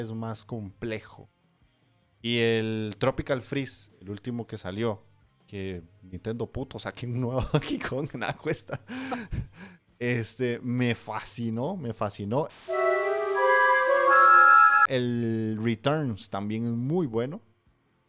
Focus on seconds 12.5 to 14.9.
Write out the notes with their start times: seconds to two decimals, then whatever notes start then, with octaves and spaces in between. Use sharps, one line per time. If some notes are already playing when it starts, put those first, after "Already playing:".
12.69 F#4 G4 D#5 E5
12.98 G4 G#4
13.35 C5 B5 D6 G#6
13.88 F4 C5 C#5 C#6
14.08 G#5 E6 F6 G#6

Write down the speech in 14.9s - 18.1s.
El Returns también es muy bueno.